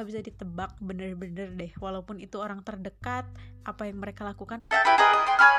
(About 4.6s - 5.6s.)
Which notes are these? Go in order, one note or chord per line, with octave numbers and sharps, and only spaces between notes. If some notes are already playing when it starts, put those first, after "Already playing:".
A4 E5 F#5 G5
E4 G4 B4 B5
G#4 A#4 B4 D#5
D#5
G5 C6
C#5 G#5 B5 F6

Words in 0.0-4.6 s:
nggak bisa ditebak bener-bener deh. Walaupun itu orang terdekat apa yang mereka lakukan